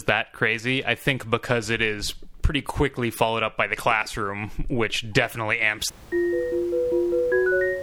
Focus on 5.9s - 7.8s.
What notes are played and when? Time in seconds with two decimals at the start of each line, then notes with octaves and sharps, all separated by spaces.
6.12 F4 A#6
6.32 B4
6.52 F4
6.72 B4
6.92 F4
7.12 B4
7.32 F#4 G#6
7.46 F#6
7.52 C#5
7.61 A#6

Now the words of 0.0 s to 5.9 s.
that crazy. I think because it is pretty quickly followed up by the classroom, which definitely amps